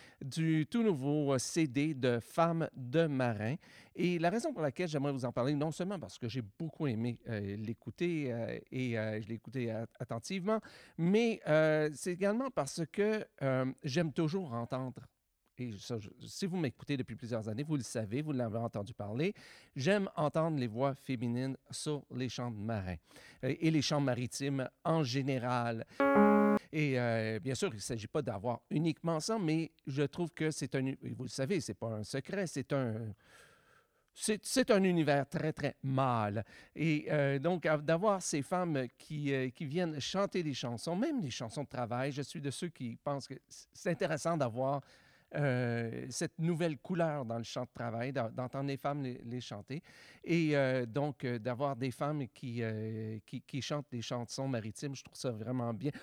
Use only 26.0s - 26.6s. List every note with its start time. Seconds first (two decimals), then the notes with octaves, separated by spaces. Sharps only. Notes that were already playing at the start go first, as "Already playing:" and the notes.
Already playing: C#4 G#4
26.15 G#3